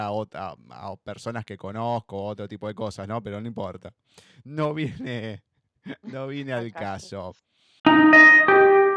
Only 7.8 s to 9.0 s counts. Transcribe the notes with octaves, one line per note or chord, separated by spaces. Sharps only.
D#4
D#5
G4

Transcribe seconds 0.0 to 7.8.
a, otra, a personas que conozco, otro tipo de cosas, ¿no? Pero no importa. No viene, no viene al caso.